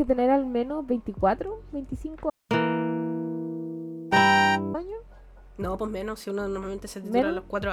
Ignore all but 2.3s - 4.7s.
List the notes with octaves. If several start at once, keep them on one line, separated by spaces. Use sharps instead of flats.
E3 A#3
G2 E4 G5 A#5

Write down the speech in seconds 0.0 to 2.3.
que tener al menos 24, 25